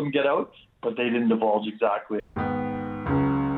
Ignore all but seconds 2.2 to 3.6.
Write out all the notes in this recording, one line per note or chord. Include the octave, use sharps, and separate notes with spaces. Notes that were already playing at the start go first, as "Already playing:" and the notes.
G#2 D#3 B3
C#2 C#3 F#3 C#4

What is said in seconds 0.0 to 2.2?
him get out, but they didn't divulge exactly